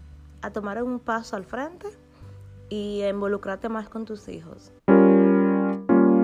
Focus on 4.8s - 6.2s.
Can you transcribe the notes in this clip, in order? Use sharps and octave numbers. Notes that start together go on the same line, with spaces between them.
G3 C#4 F4 A#4
G3 A#3 C#4 F4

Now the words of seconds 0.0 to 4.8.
a tomar un paso al frente y a involucrarte más con tus hijos.